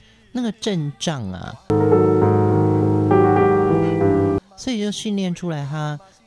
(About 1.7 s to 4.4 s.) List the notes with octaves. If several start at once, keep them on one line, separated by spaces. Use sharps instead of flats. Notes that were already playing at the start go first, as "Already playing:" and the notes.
Already playing: G#2 D#3 A4
A#4
F#3 A4
G#2
D#3
G#2
F#3 G4
F#4
G#2 G4
E3
G2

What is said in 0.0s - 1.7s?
那个阵仗啊。